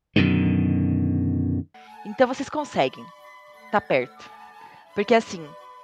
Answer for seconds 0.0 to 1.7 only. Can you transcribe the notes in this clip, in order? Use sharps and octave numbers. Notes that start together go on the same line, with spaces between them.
F#2 B2 D3 D#3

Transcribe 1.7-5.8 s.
então vocês conseguem. Tá perto. Porque assim,